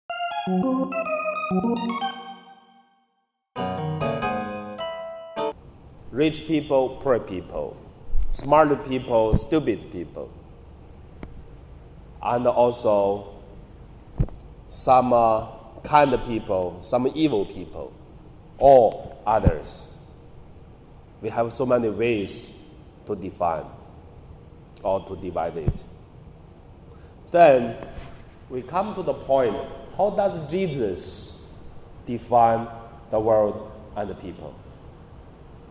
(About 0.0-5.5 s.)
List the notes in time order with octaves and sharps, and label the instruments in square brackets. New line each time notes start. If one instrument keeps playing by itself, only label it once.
[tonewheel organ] F5
G#5
F#3
C4
E5
D#5
D#6
F#3
A#3
A#5
C#6
G5
[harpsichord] F#2 B2 B3
D#3
A#2 C#3 A3 D#6
G#2 C5 F#5 G#5 D#6
E5 B5
A3 D4 D#4 A4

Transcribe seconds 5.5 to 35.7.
Rich people, poor people, smart people, stupid people, and also some uh, kind people, some evil people, or others. We have so many ways to define or to divide it. Then we come to the point how does Jesus define the world and the people?